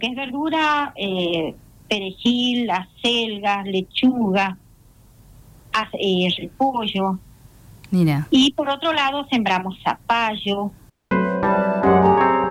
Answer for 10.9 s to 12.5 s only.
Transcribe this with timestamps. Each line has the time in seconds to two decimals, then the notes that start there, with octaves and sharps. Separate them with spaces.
11.11 F#3 A3 C4 B4 C5
11.43 G3 E4 B4 D5 A5
11.83 F#2 G#3 C#4 G4 F#5
12.02 A3 G4 G#4 A#5
12.17 C4 C#5